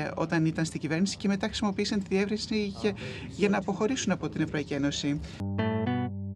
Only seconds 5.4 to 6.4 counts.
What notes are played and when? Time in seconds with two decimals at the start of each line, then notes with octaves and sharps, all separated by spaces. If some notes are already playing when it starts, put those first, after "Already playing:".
Already playing: G2
5.58 A2 A3
5.86 B2 B3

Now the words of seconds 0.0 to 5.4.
όταν ήταν στην κυβέρνηση και μετά χρησιμοποίησαν τη διεύρυνση για, να αποχωρήσουν από την Ευρωπαϊκή Ένωση.